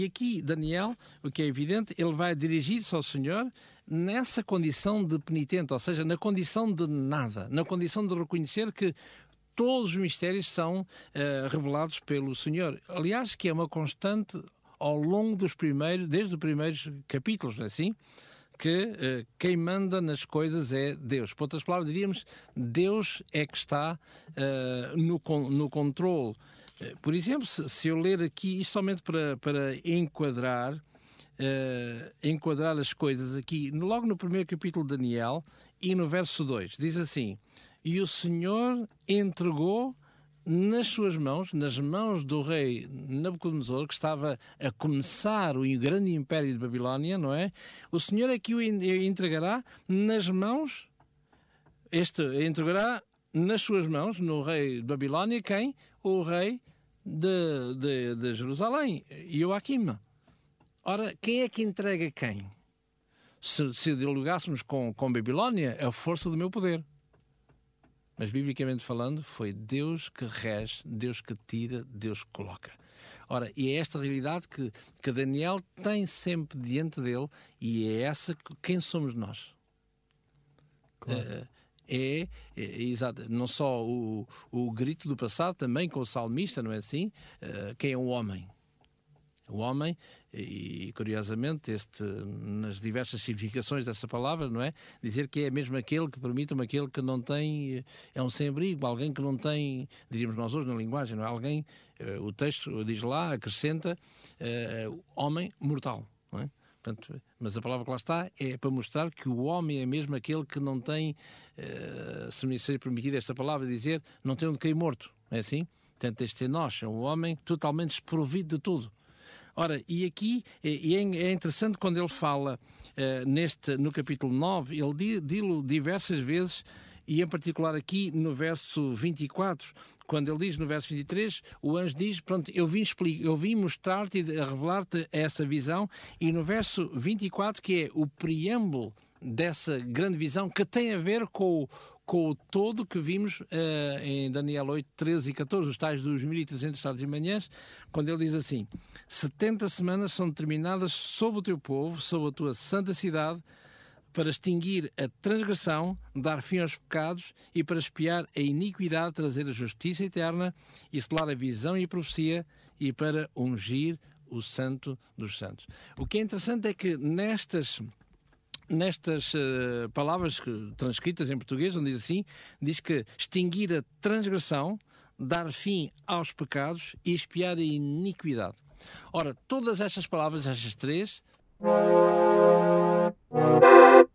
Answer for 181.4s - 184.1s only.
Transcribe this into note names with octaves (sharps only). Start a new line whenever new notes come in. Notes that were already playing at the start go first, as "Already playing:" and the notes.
F3 G#3
B2 D#3 B3
C4 F4 G4 B4 C5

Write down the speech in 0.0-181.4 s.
aqui Daniel, o que é evidente, ele vai dirigir-se ao Senhor nessa condição de penitente, ou seja, na condição de nada, na condição de reconhecer que todos os mistérios são uh, revelados pelo Senhor. Aliás, que é uma constante ao longo dos primeiros, desde os primeiros capítulos, é assim? Que uh, quem manda nas coisas é Deus. Por outras palavras, diríamos, Deus é que está uh, no, no controle. por exemplo, se, se, eu ler aqui, isto somente para, para enquadrar, enquadrar as coisas aqui, logo no primeiro capítulo de Daniel e no verso 2, diz assim: e o Senhor entregou nas suas mãos, nas mãos do rei Nabucodonosor, que estava a começar o grande império de Babilónia, não é? O Senhor é que o entregará nas mãos, este entregará nas suas mãos, no rei de Babilónia, quem? O rei de, de, de Jerusalém, Joaquim. Ora, quem é que entrega quem? Se, se dialogássemos com, com Babilónia, é a força do meu poder. Mas, biblicamente falando, foi Deus que rege, Deus que tira, Deus que coloca. Ora, e é esta realidade que, que Daniel tem sempre diante dele e é essa que, quem somos nós. Claro. Uh, é, é, é, exato, não só o, o grito do passado, também com o salmista, não é assim? Uh, quem é o homem? O homem, e curiosamente, este, nas diversas significações dessa palavra, não é? Dizer que é mesmo aquele que permite aquele que não tem, é um sem-abrigo, alguém que não tem, diríamos nós hoje na linguagem, não é? Alguém, uh, o texto diz lá, acrescenta, uh, homem mortal, não é? Portanto, mas a palavra que lá está é para mostrar que o homem é mesmo aquele que não tem, se me ser permitida esta palavra dizer, não tem onde cair morto, é assim? Portanto, este é nós, é um homem totalmente desprovido de tudo. Ora, e aqui é, é interessante quando ele fala uh, neste, no capítulo 9, ele diz diversas vezes e em particular aqui no verso 24, quando ele diz no verso 23, o anjo diz: Pronto, eu vim, eu vim mostrar-te e revelar-te essa visão, e no verso 24, que é o preâmbulo dessa grande visão que tem a ver com, o, com o todo que vimos uh, em Daniel 8, 13 e 14, os tais dos 1.300 estados e manhãs, quando ele diz assim: 70 semanas são determinadas sobre o teu povo, sobre a tua santa cidade, para extinguir a transgressão, dar fim aos pecados e para espiar a iniquidade, trazer a justiça eterna e selar a visão e a profecia e para ungir o santo dos santos. O que é interessante é que nestas nestas uh, palavras que, transcritas em português, onde diz assim, diz que extinguir a transgressão, dar fim aos pecados e espiar a iniquidade. Ora, todas estas palavras, estas três,